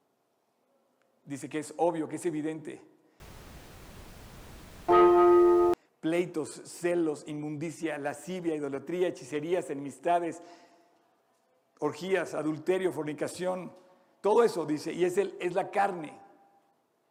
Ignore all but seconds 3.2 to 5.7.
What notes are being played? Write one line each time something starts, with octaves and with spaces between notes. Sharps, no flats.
F3 A4 D#5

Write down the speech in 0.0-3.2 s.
Dice que es obvio, que es evidente.